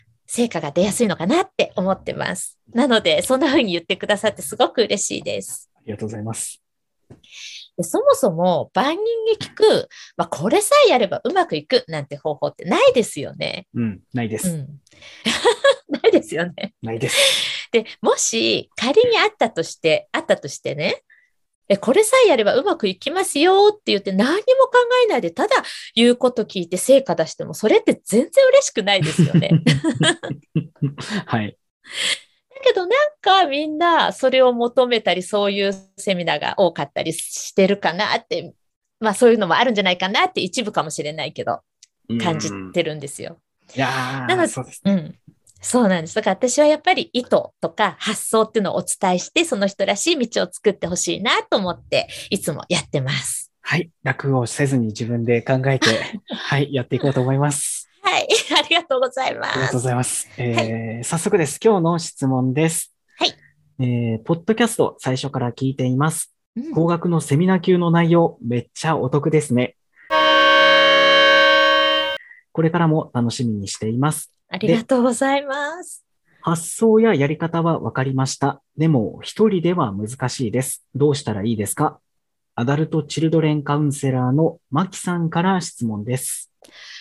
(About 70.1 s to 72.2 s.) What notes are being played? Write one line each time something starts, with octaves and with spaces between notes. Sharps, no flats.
D#4 C#5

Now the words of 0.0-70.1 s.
成果が出やすいのかなって思ってます。なので、そんな風に言ってくださってすごく嬉しいです。ありがとうございます。でそもそも万人に聞く、まあ、これさえやればうまくいくなんて方法ってないですよね。うん、ないです。うん。ないですよね。ないです。で、もし仮にあったとして、あったとしてね、え、これさえやればうまくいきますよって言って何にも考えないで、ただ言うこと聞いて成果出しても、それって全然嬉しくないですよね。はい。だけどなんかみんなそれを求めたり、そういうセミナーが多かったりしてるかなって、まあそういうのもあるんじゃないかなって一部かもしれないけど、感じうんてるんですよ。いやー、なのでそうです。うん。そうなんです。だから私はやっぱり意図とか発想っていうのをお伝えして、その人らしい道を作ってほしいなと思って、いつもやってます。はい。楽をせずに自分で考えて、はい、やっていこうと思います。はい。ありがとうございまありがとうごす。ざいます。えー早速です。今日の質問です。はい。えーポッドキャスト最初から聞いています。うん高額のセミナー級の内容、めっちゃお得ですね。